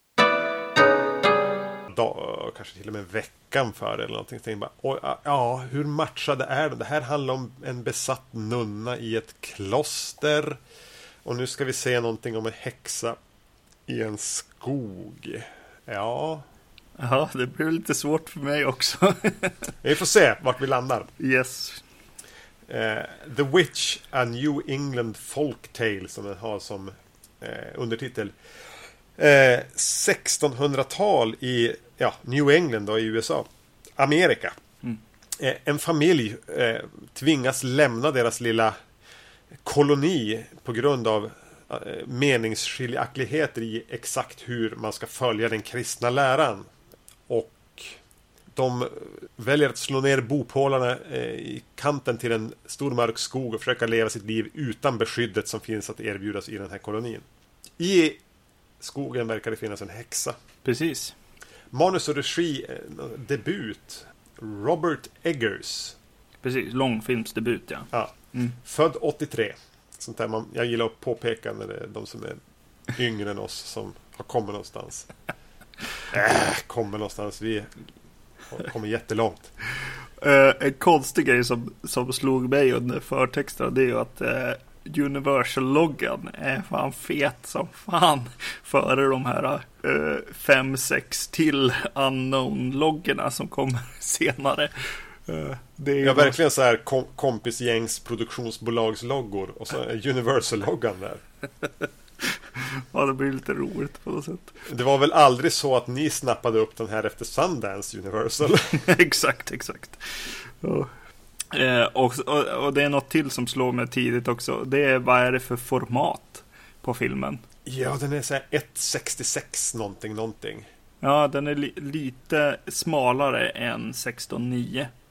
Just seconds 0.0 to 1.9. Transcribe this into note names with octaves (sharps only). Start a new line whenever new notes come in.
B3 E4 B4 D5 E5
C#3 B3 D#4 A#5
G3 G#4